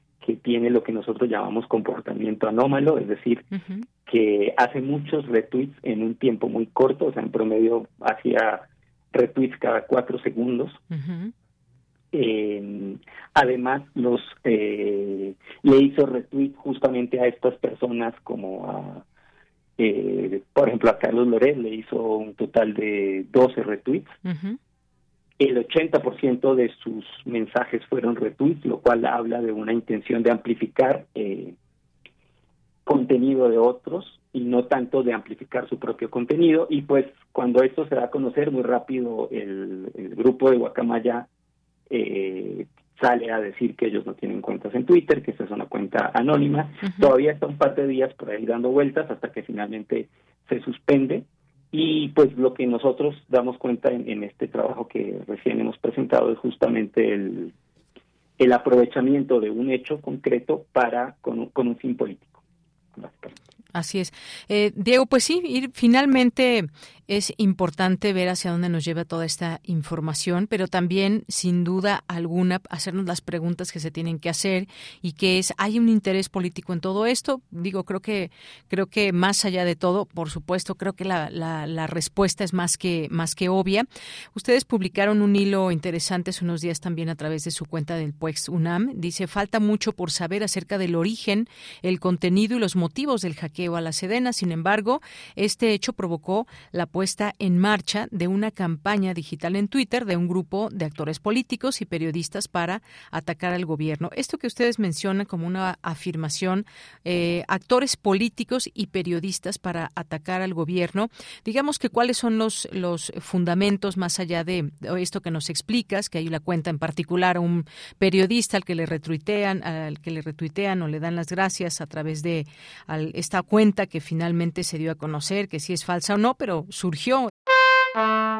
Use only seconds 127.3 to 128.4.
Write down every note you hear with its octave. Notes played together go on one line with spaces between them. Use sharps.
C5
A3